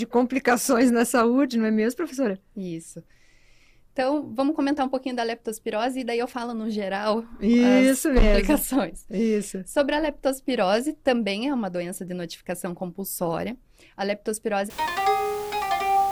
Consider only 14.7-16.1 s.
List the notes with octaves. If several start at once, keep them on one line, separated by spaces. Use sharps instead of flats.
D#4
F4
G4
G#4
G#4
G4
F4
G4